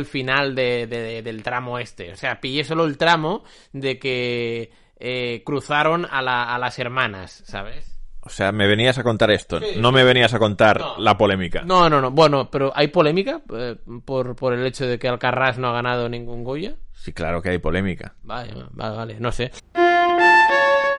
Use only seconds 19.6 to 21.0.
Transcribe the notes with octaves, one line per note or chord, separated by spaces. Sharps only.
F4
A5
C#5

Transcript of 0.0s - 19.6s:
final de, de- de- del tramo este, o sea, pillé solo el tramo de que eh, cruzaron a, la- a las hermanas, ¿sabes? O sea, me venías a contar esto, Sí, no me venías a contar No. la polémica. No, no, no, bueno, pero hay polémica eh, por, por el hecho de que Alcarrás no ha ganado ningún Goya. Sí, claro que hay polémica. Vale, vale, vale, no sé.